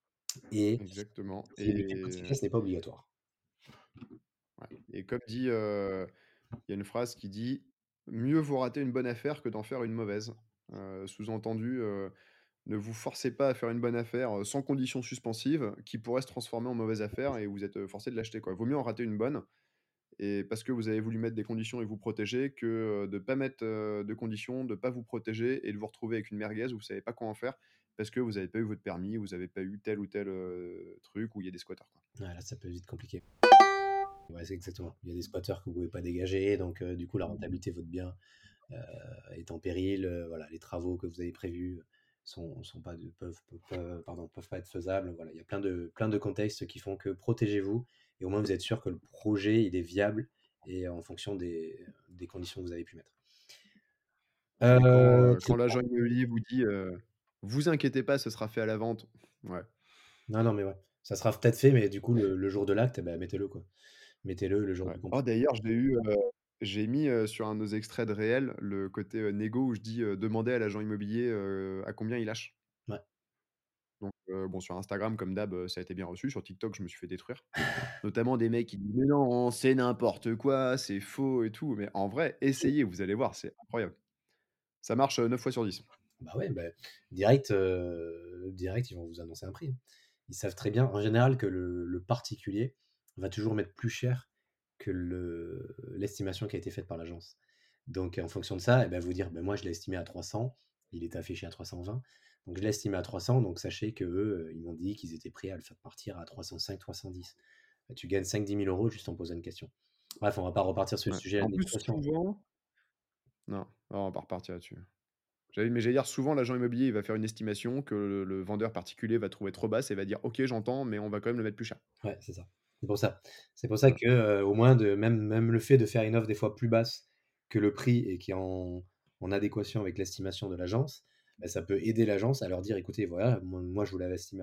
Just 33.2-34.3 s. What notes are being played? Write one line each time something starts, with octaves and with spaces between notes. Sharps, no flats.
B4
G5
G4